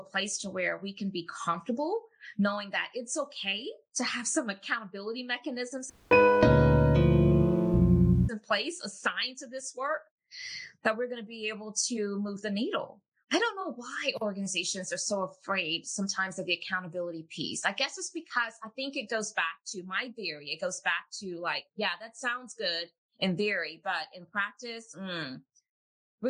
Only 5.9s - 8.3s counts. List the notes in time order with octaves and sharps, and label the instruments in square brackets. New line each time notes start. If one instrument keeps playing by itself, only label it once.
[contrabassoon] G#2 [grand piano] B4 D#7
[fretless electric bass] D2 A#2 [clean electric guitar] C#4 D#4
[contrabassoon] A2 [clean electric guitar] F3
[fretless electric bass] B1 F2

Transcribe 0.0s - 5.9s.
place to where we can be comfortable knowing that it's okay to have some accountability mechanisms